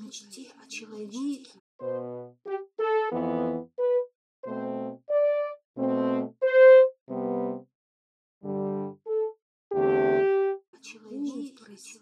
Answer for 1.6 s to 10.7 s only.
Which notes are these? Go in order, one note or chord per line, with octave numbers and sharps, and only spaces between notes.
B2 B3 C5
G4
A4
F2 E3 B3
B4
B2 A3 C4 C5
D5
B2 A3 C4
C5
C3 G3 B3
G2 D3 G3
A4
E2 D3 A3 C4 G4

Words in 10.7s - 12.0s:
о человеке,